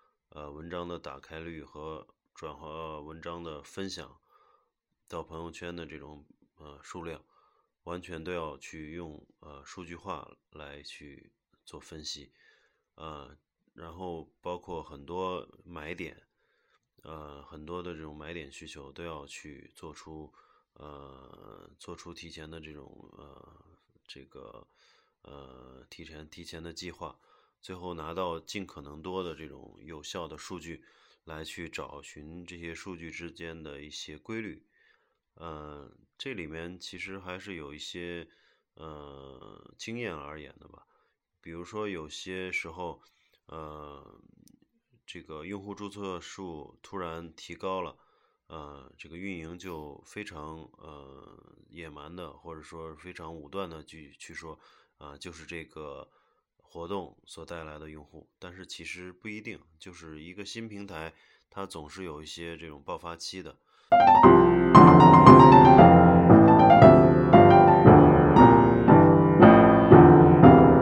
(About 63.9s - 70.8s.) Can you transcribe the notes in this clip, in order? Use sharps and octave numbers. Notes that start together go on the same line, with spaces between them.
F5
G5
A5
A#5
C2 C3 F3 C6
F1 E2 D3 F3 C6
C6
A#5
C6
D2 C3 F3 C6
A#5
A5
G5
F1 F2 E3 F5
A1 A2 E3
A5
G5
F5
D2 C3 F3 E5
G1 G2 F3 F5
G5
A5
E1 D2 D3 F3
C2 A#2 F3 A#5
G1 G2 E3 A5
A1 A2 F3
F1 E2 D3 F3
E1 D2 C3 E3 F5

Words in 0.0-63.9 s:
呃文章的打开率和转化文章的分享到朋友圈的这种呃数量，完全都要去用呃数据化来去。做分析，呃，然后包括很多买点，呃，很多的这种买点需求都要去做出，呃，做出提前的这种呃，这个呃，提前提前的计划，最后拿到尽可能多的这种有效的数据，来去找寻这些数据之间的一些规律，呃，这里面其实还是有一些呃经验而言的吧。比如说，有些时候，呃，这个用户注册数突然提高了，呃，这个运营就非常呃野蛮的，或者说非常武断的去去说，啊，就是这个活动所带来的用户。但是其实不一定，就是一个新平台，它总是有一些这种爆发期的，